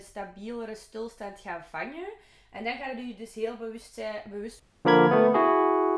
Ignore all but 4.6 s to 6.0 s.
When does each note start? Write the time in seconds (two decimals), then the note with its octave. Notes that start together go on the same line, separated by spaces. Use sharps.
4.85 D3 F3 A#3 A#4 B5 G#6
5.11 A3 B3
5.34 E4 F#4 G#4